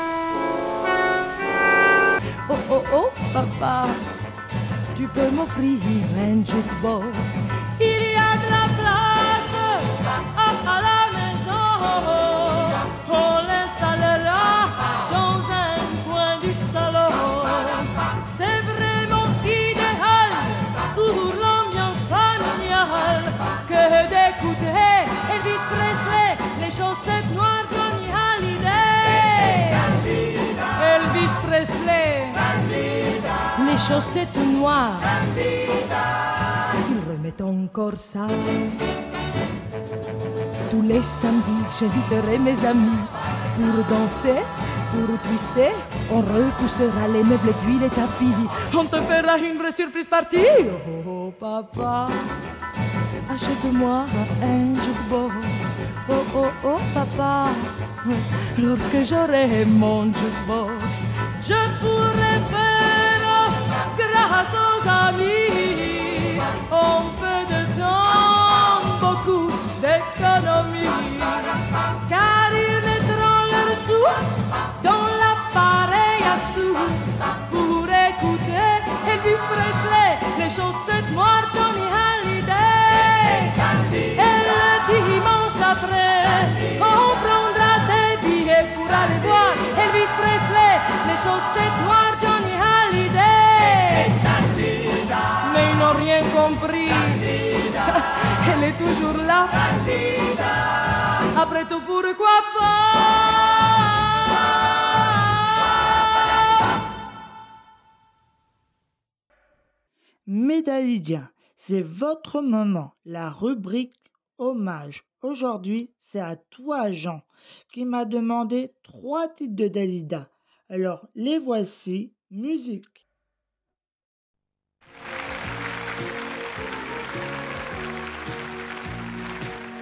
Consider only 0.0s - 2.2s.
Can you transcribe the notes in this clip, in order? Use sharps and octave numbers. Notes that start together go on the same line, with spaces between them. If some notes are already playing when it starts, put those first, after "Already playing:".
Already playing: E4
C#3 F3 A3
F#4
F#2 D3 F3 A3 G4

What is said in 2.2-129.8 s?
Oh oh oh papa, tu peux m'offrir un jukebox. Il y a de la place à, la maison. On l'installera dans un que d'écouter Elvis Presley, les chaussettes noires, Johnny Hallyday. Elvis Presley, les chaussettes noires. Il remet encore ça. Tous les samedis, j'inviterai mes amis pour danser, pour twister. On repoussera les meubles puis les tapis. On te fera une vraie surprise partie. Oh, oh, papa, achète-moi un jukebox. Oh, oh, oh, papa, lorsque j'aurai mon jukebox, je pourrai faire grâce aux amis. En peu de temps, beaucoup d'économies. Car ils mettront leurs sous dans l'appareil à sous pour écouter Elvis Presley, les chaussettes noires, chaussettes noires, Johnny Hallyday. Mais ils n'ont rien compris. Elle est toujours là. Après tout, pourquoi pas Médalidien, c'est votre moment, la rubrique hommage. Aujourd'hui, c'est à toi, Jean, qui m'a demandé trois titres de Dalida. Alors, les voici, musique.